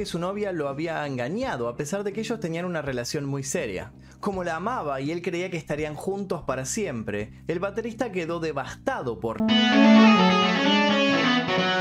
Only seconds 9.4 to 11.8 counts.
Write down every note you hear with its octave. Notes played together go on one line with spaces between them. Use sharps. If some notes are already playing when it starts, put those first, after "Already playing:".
Already playing: A3
B3
A3 C#4
D4
F#4
A4
G#4
F#3 A4
G#4
A3
C#4
G#3 D4
C#4
E3 A3
B3
F#3
F#3